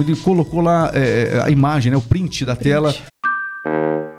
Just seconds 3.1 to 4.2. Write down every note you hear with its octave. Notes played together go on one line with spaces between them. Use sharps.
D6 G6
D#2